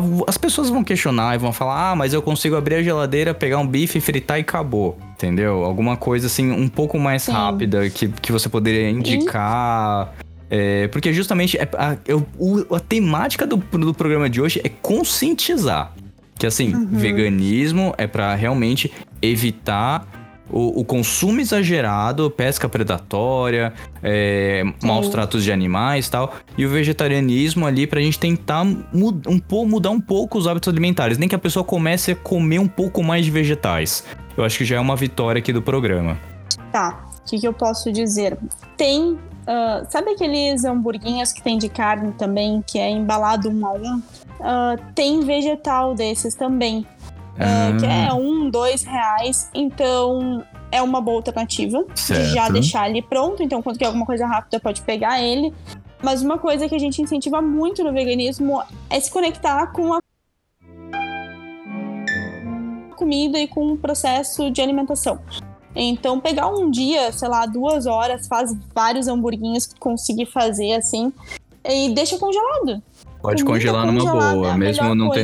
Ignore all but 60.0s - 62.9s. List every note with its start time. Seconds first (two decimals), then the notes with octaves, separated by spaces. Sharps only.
60.62 F2 E4
60.93 G5
61.65 E3 F#3 G#3 C#4
62.07 E1 F#2 F3 G#3 A6
62.41 D2 A#3 F4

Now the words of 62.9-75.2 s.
comida e com o processo de alimentação. Então, pegar um dia, sei lá, duas horas, faz vários hamburguinhos que conseguir fazer assim, e deixa congelado. Pode congelar numa boa, é mesmo não coisa.